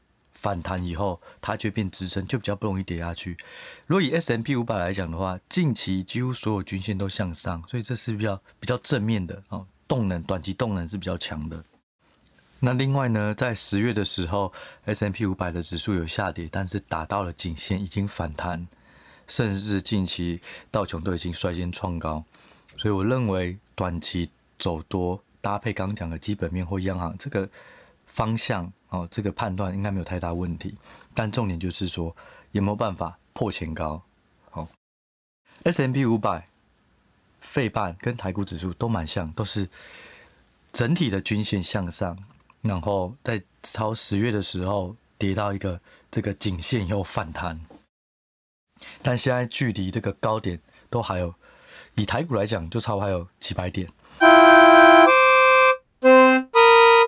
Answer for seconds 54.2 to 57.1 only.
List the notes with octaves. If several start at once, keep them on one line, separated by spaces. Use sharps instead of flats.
E4 F4 G5 G6
C5 D6
C4 C5
A#4 B5 D#6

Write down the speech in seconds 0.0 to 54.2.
反弹以后，它就变支撑，就比较不容易跌下去。如果以 S&P 五百来讲的话，近期几乎所有均线都向上，所以这是比较比较正面的哦，动能短期动能是比较强的。那另外呢，在十月的时候 S M P 五百的指数有下跌，但是打到了颈线，已经反弹。甚至近期道琼都已经率先创高，所以我认为短期走多搭配刚讲的基本面或央行这个方向哦，这个判断应该没有太大问题。但重点就是说有没有办法破前高？好，S&P 五百、费半跟台股指数都蛮像，都是整体的均线向上，然后在超十月的时候跌到一个这个颈线以后反弹。但现在距离这个高点都还有，以台股来讲，就差不多还有几百点。